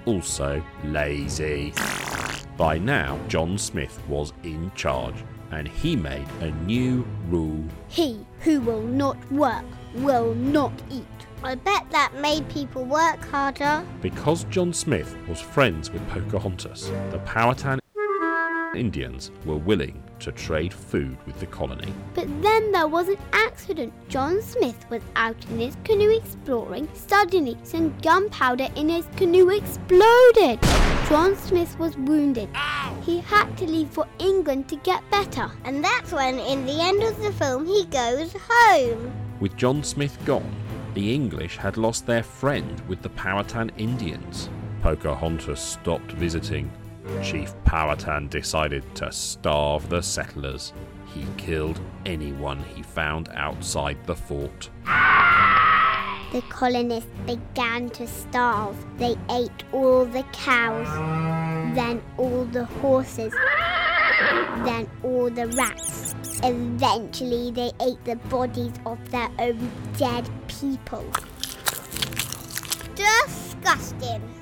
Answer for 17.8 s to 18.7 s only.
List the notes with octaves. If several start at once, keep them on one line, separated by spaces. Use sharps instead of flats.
G#4
G4
E4
E4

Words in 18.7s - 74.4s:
Indians were willing to trade food with the colony. But then there was an accident. John Smith was out in his canoe exploring. Suddenly, some gunpowder in his canoe exploded. John Smith was wounded. He had to leave for England to get better. And that's when, in the end of the film, he goes home. With John Smith gone, the English had lost their friend with the Powhatan Indians. Pocahontas stopped visiting. Chief Powhatan decided to starve the settlers. He killed anyone he found outside the fort. The colonists began to starve. They ate all the cows, then all the horses, then all the rats. Eventually, they ate the bodies of their own dead people. Disgusting.